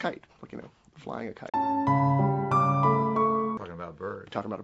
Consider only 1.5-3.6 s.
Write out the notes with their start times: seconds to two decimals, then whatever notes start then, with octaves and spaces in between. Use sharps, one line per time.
1.54 C#4 A5
1.87 C#3 B5
2.19 G3
2.51 C#3 D6
2.83 A3 B5
3.16 A3 C#6